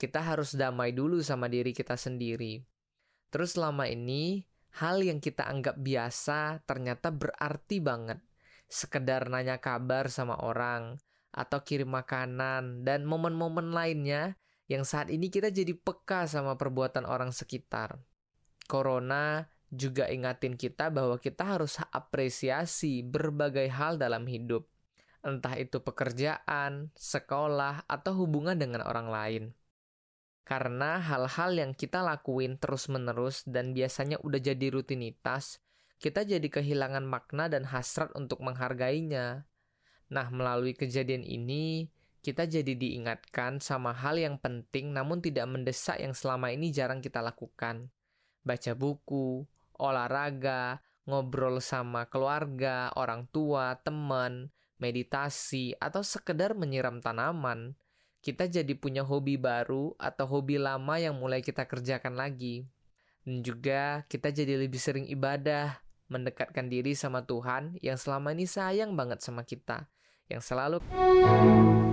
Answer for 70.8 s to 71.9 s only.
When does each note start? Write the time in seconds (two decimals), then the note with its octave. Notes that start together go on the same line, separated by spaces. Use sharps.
70.92 F#4
71.22 A2 E3 A3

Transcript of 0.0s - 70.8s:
kita harus damai dulu sama diri kita sendiri. Terus selama ini, hal yang kita anggap biasa ternyata berarti banget. Sekedar nanya kabar sama orang, atau kirim makanan, dan momen-momen lainnya yang saat ini kita jadi peka sama perbuatan orang sekitar. Corona juga ingatin kita bahwa kita harus apresiasi berbagai hal dalam hidup entah itu pekerjaan, sekolah, atau hubungan dengan orang lain. Karena hal-hal yang kita lakuin terus-menerus dan biasanya udah jadi rutinitas, kita jadi kehilangan makna dan hasrat untuk menghargainya. Nah, melalui kejadian ini, kita jadi diingatkan sama hal yang penting namun tidak mendesak yang selama ini jarang kita lakukan. Baca buku, olahraga, ngobrol sama keluarga, orang tua, teman, meditasi, atau sekedar menyiram tanaman, kita jadi punya hobi baru atau hobi lama yang mulai kita kerjakan lagi. Dan juga kita jadi lebih sering ibadah, mendekatkan diri sama Tuhan yang selama ini sayang banget sama kita, yang selalu